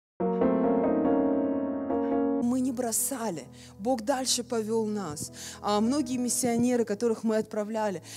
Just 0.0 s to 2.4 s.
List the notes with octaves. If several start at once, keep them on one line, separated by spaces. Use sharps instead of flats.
F#3 A#3
A3 C4
A#3 C#4
C4 D#4
A#3 C#4
A#3 C#4
A#3 C#4